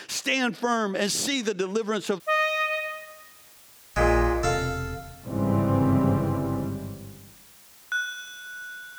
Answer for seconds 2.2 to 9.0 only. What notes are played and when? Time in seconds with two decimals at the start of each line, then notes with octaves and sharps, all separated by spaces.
2.27 D#5
3.96 A#1 A#2 G#3
4.43 E1 C3 A4 F5
5.24 G1 G#2 C#3 E3 G3 C4
7.92 F#6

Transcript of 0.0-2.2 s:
stand firm, and see the deliverance of